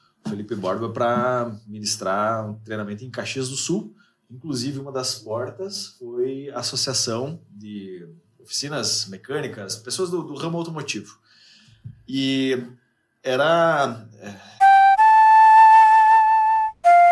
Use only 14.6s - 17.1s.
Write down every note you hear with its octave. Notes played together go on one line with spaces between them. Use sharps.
G5
A5
F5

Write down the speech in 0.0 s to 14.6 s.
o Felipe Borba para ministrar um treinamento em Caxias do Sul. Inclusive, uma das portas foi a Associação de Oficinas Mecânicas, pessoas do, do ramo automotivo. E era, eh,